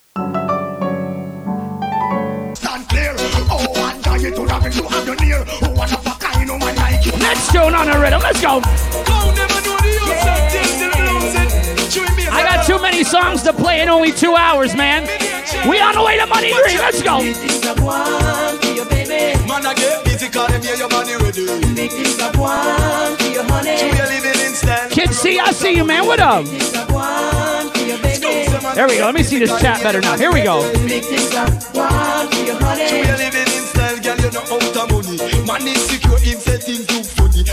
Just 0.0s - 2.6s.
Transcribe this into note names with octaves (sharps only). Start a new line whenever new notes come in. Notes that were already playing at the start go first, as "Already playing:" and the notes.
G2 D3 F#3 C#4 E6
E5 E6
D5 D6
G2 D3 F#3 C#4 C#5 C#6
G2 D3 A3
G5
A5
B5
G2 D3 A3 C#5 C#6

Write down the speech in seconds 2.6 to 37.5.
stand clear. Oh, one guy you to have to have you near. Oh, what a fuck I know man like you. Let's tune on the rhythm. Let's go. I got too many songs to play in only two hours, man. We on the way to Money Green. Let's go. Big things I want for your baby. Man, I get busy cause them hear your body ready. Big things I want for your honey. You're living in style. Kid C, I see you, man. What up? Big things I want for your baby. There we go. Let me see this chat better now. Here we go. Big things I want for your honey. You're living in girl, you're out of money. Man is secure, him things look funny.